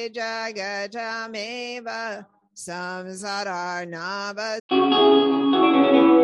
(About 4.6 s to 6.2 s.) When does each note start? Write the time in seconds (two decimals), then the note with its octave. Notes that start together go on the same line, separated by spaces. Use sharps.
4.71 C#3 F#4
4.91 E2 G#4
5.12 C#3
5.32 C#3
5.53 E3 F#4
5.63 D4
5.73 C#3 C#4
5.84 C#4
5.94 E3 B3